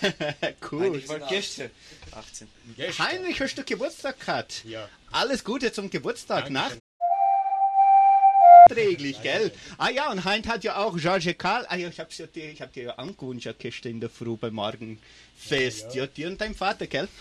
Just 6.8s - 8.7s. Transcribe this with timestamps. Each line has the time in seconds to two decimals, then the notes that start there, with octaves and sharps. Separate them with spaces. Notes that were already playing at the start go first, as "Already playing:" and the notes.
7.01 F5
7.09 G5
7.76 G5
8.41 F5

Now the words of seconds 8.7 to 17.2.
nachträglich, gell? Danke. Ah ja, und Heinz hat ja auch George Karl, ah ja, ich hab's ja dir, ich hab dir ja angewünscht gestern in der Früh beim Morgenfest. Ja, Ja, ja. dir und deinem Vater, gell?